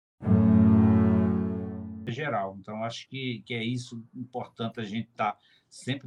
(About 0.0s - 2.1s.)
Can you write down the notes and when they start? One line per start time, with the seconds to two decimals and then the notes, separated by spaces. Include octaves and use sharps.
0.22 F#2 A2 A3